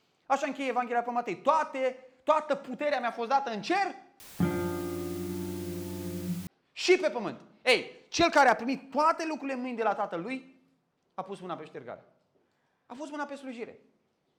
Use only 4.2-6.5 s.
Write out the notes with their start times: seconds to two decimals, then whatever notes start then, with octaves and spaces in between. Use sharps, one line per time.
4.40 F#2 F3 D4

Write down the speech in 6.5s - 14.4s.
și pe pământ. Ei, cel care a primit toate lucrurile mâini de la tatăl lui, a pus mâna pe ștergare. A fost mâna pe slujire.